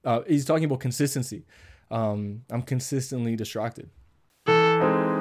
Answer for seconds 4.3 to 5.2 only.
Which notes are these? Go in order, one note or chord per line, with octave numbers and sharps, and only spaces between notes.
E3 A4
G#3 C4 D#4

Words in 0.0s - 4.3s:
Uh he's talking about consistency. Um i'm consistently distracted.